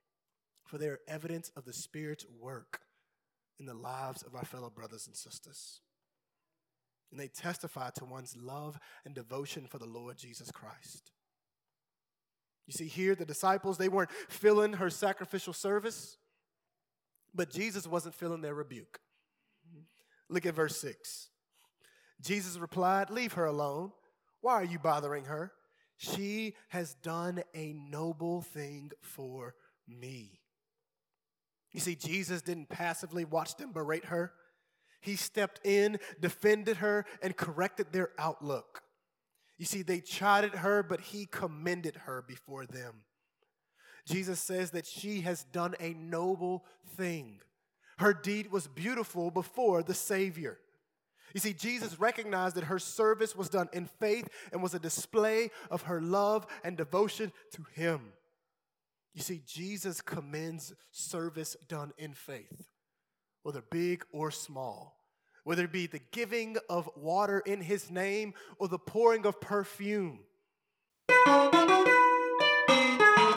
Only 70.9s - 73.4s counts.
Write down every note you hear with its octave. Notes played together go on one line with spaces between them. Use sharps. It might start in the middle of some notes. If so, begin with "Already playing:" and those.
B4
C#4
E4
F#4
B4
D5
B3
G#4
G#3